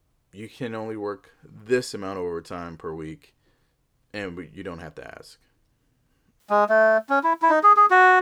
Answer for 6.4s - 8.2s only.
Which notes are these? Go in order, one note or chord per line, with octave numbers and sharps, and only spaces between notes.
G#3
A3
C#4
E4
E4
D#4
G#4
G#4
F#4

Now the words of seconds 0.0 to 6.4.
you can only work this amount of overtime per week, and you don't have to ask.